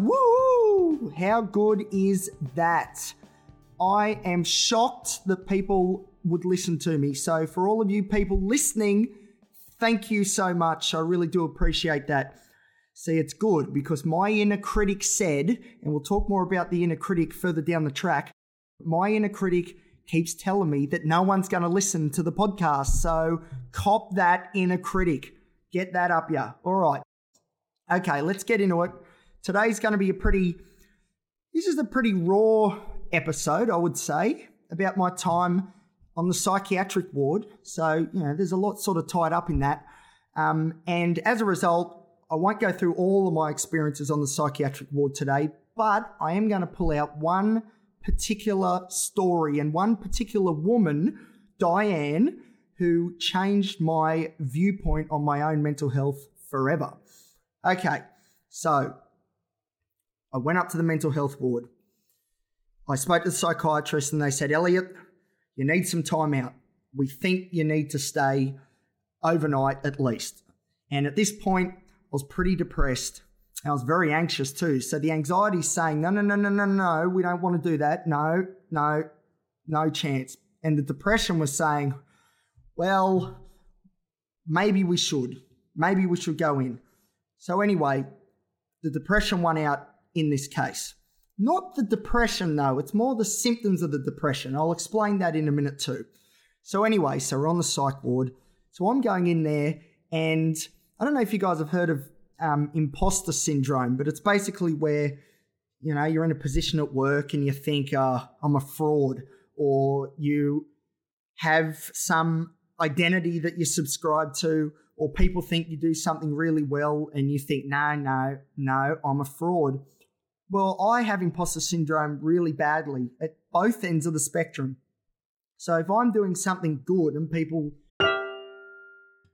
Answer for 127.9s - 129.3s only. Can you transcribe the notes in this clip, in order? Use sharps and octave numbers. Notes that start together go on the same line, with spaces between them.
G4 E5 F6 F7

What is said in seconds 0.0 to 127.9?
Woo! How good is that? I am shocked that people would listen to me. So, for all of you people listening, thank you so much. I really do appreciate that. See, it's good because my inner critic said, and we'll talk more about the inner critic further down the track. My inner critic keeps telling me that no one's going to listen to the podcast. So, cop that inner critic. Get that up, yeah. All right. Okay, let's get into it. Today's going to be a pretty, this is a pretty raw episode, I would say, about my time on the psychiatric ward. So, you know, there's a lot sort of tied up in that. Um, and as a result, I won't go through all of my experiences on the psychiatric ward today, but I am going to pull out one particular story and one particular woman, Dianne, who changed my viewpoint on my own mental health forever. Okay, so I went up to the mental health ward. I spoke to the psychiatrist and they said, Elliot, you need some time out. We think you need to stay overnight at least. And at this point, was pretty depressed. I was very anxious too. So the anxiety is saying, no, no, no, no, no, no, we don't want to do that. No, no, no chance. And the depression was saying, well, maybe we should. Maybe we should go in. So anyway, the depression won out in this case. Not the depression though, it's more the symptoms of the depression. I'll explain that in a minute too. So anyway, so we're on the psych ward. So I'm going in there and I don't know if you guys have heard of um, imposter syndrome, but it's basically where, you know, you're in a position at work and you think, uh, I'm a fraud or you have some identity that you subscribe to or people think you do something really well and you think, no, no, no, I'm a fraud. Well, I have imposter syndrome really badly at both ends of the spectrum. So if I'm doing something good and people